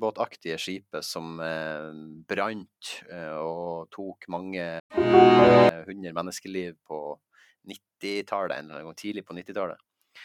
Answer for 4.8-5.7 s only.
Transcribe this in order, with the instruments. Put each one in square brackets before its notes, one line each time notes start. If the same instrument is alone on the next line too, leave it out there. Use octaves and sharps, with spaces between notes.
[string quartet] B2 G#3 D#4 [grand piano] F4
[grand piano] F#4
D5
B4